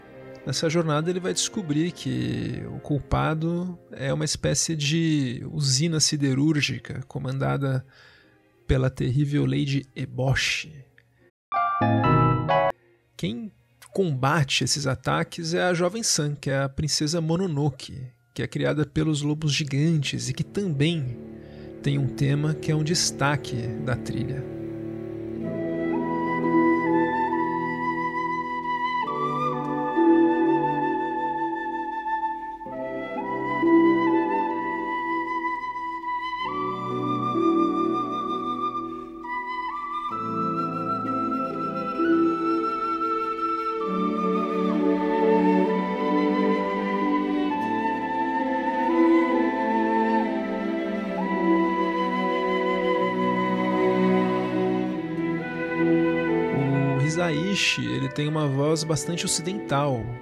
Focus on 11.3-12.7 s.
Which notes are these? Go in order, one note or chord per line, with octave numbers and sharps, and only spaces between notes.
F5 G5 D6
A2 C4 D#5 G#5 A6
G1 B2 D#3 D#4 B5 E6
C#5 E5 F#5 G#5 B5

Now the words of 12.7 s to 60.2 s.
Quem combate esses ataques é a jovem San, que é a princesa Mononoke, que é criada pelos lobos gigantes e que também tem um tema que é um destaque da trilha. Tem uma voz bastante ocidental.